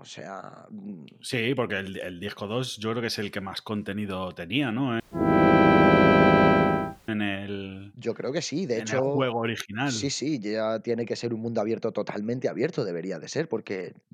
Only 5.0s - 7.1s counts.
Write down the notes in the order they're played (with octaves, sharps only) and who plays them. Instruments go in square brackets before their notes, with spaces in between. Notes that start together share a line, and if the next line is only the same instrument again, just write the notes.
[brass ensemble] G#1 E2 F3 G3 E4 G5